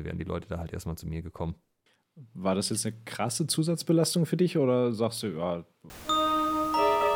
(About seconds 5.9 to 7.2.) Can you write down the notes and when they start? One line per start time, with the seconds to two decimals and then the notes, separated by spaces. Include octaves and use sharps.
6.09 D#4 D#6
6.74 G#4 D5 E5 A#5